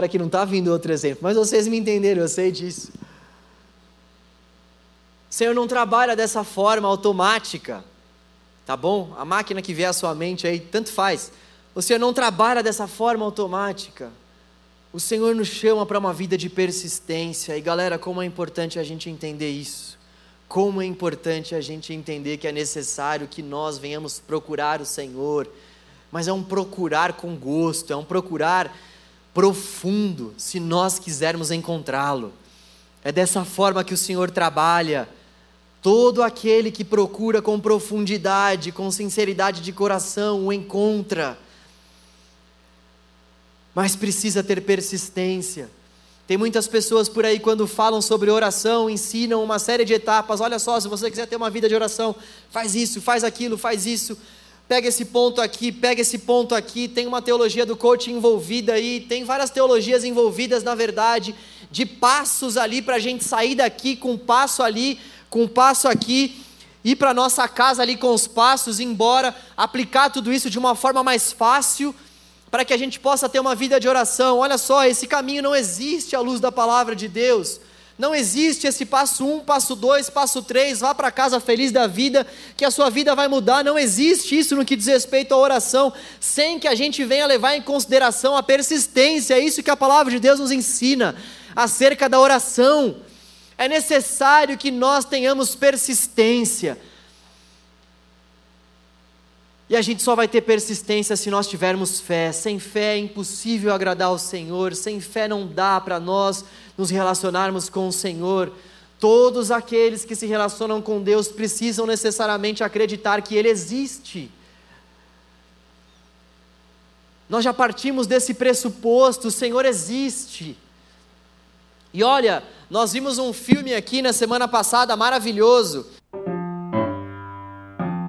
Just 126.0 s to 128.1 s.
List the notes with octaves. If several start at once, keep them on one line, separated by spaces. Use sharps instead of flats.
G3
F3
A2
G2
F2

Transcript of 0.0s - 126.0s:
é que não está vindo outro exemplo, mas vocês me entenderam, eu sei disso. O Senhor não trabalha dessa forma automática, tá bom? A máquina que vê a sua mente aí, tanto faz. O Senhor não trabalha dessa forma automática. O Senhor nos chama para uma vida de persistência. E galera, como é importante a gente entender isso. Como é importante a gente entender que é necessário que nós venhamos procurar o Senhor. Mas é um procurar com gosto, é um procurar profundo, se nós quisermos encontrá-lo. É dessa forma que o Senhor trabalha. Todo aquele que procura com profundidade, com sinceridade de coração, o encontra mas precisa ter persistência. Tem muitas pessoas por aí, quando falam sobre oração, ensinam uma série de etapas. Olha só, se você quiser ter uma vida de oração, faz isso, faz aquilo, faz isso. Pega esse ponto aqui, pega esse ponto aqui. Tem uma teologia do coaching envolvida aí, tem várias teologias envolvidas, na verdade, de passos ali para a gente sair daqui com um passo ali, com um passo aqui, ir para nossa casa ali com os passos, embora, aplicar tudo isso de uma forma mais fácil para que a gente possa ter uma vida de oração. Olha só, esse caminho não existe à luz da palavra de Deus. Não existe esse passo um, passo dois, passo três, vá para casa feliz da vida, que a sua vida vai mudar. Não existe isso no que diz respeito à oração, sem que a gente venha levar em consideração a persistência. É isso que a palavra de Deus nos ensina acerca da oração. É necessário que nós tenhamos persistência. E a gente só vai ter persistência se nós tivermos fé. Sem fé é impossível agradar ao Senhor, sem fé não dá para nós nos relacionarmos com o Senhor. Todos aqueles que se relacionam com Deus precisam necessariamente acreditar que Ele existe. Nós já partimos desse pressuposto: o Senhor existe. E olha, nós vimos um filme aqui na semana passada maravilhoso.